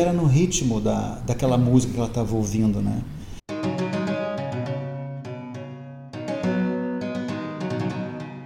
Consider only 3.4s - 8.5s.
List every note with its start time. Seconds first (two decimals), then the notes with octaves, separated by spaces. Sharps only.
3.49 D#3 G#3
3.63 C#3 F#3
3.78 C#3 F#3
3.93 D#3 G#3
4.07 G#3 C#4
4.38 C#3
4.52 B2
4.66 C#3
5.25 B2
5.54 C#3
6.13 B2 D#3
6.28 G#3 C#4
6.43 F#3 B3
7.01 G#3
7.15 B3
7.28 D#3 G#3
7.60 C#3 F#3
7.70 B2 D#3
7.79 C#3 F#3
7.90 B2 D#3
8.20 C#3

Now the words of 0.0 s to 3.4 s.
era no ritmo da, daquela música que ela estava ouvindo, né?